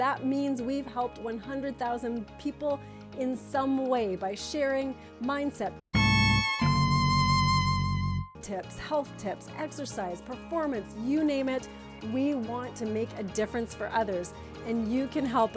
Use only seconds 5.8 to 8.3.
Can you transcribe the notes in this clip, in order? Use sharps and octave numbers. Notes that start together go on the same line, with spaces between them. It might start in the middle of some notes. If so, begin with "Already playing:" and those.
C2 G#2 A3 A5 C#6
F#1 D3 A#3 C6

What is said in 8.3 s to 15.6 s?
tips, health tips, exercise, performance, you name it. We want to make a difference for others, and you can help